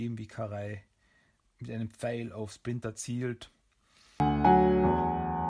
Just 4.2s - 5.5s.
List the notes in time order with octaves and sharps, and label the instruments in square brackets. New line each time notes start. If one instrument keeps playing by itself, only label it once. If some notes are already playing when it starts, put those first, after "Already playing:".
Already playing: [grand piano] D2 F#5 G#5
F#3 F#5 G#5
E2